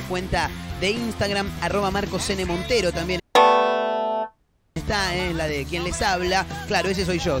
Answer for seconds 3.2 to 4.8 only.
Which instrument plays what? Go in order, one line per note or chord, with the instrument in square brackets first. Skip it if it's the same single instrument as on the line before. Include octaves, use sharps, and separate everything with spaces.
[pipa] G3 A3 B3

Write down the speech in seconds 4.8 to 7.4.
está, ¿eh? la de quien les habla. Claro, ese soy yo,